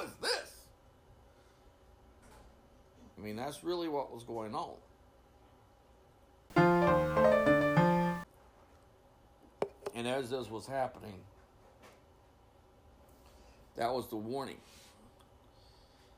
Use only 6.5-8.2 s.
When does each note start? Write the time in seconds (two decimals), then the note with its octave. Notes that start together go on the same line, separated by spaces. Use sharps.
6.56 F3 F4
6.82 D5
6.87 D#2 C5
7.16 A3 C5
7.24 D#5
7.32 D5
7.46 D3 D5
7.61 D5
7.77 F3